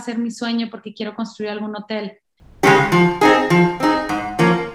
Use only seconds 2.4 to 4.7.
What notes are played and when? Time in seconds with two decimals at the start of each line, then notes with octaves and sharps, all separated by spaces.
2.63 C#3 G#3 C#4 G4
2.92 F3
3.21 C4 D#4 G#4
3.50 F3
3.80 C4 D#4 G#4
4.09 G#2
4.39 F3 A#3 C#4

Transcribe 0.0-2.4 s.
ser mi sueño porque quiero construir algún hotel